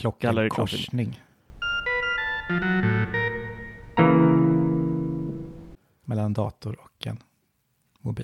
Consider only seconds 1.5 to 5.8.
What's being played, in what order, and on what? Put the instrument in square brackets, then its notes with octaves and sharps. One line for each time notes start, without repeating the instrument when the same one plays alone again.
[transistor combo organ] F6
B4
F6
A5
F3
F#3
A2
A#4
[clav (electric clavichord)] C#3 E3 A#3 A#5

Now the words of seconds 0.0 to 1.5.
Klart. klockankorsning